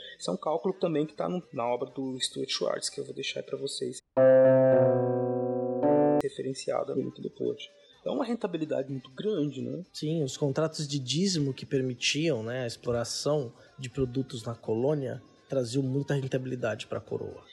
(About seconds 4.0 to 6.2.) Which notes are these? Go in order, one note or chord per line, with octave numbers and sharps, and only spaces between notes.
C3
C3
B2
D3